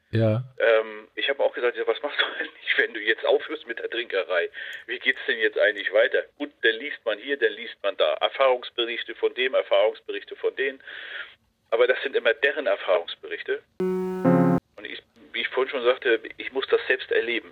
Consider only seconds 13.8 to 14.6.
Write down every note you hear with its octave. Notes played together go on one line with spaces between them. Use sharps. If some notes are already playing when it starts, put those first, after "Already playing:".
Already playing: F#3
C#3 F3 C4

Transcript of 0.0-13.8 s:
Ja. Ähm, ich habe auch gesagt, ja, was machst du eigentlich, wenn du jetzt aufhörst mit der Trinkerei? Wie geht's denn jetzt eigentlich weiter? Gut, dann liest man hier, dann liest man da. Erfahrungsberichte von dem, Erfahrungsberichte von denen. Aber das sind immer deren Erfahrungsberichte.